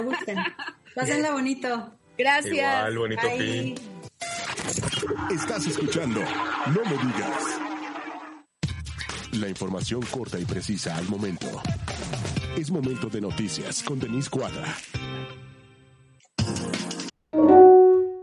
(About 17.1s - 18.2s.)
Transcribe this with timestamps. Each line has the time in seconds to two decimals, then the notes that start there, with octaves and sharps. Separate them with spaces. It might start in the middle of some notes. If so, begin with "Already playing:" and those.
17.33 D#4
17.38 C#5
17.43 D4
17.48 F#4